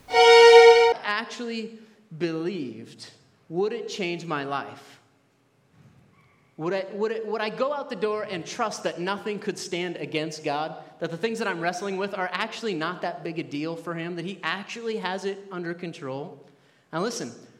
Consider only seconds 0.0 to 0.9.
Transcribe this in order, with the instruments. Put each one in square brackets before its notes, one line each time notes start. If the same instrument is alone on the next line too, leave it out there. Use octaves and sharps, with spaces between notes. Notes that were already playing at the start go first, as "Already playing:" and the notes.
[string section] A#4 F#5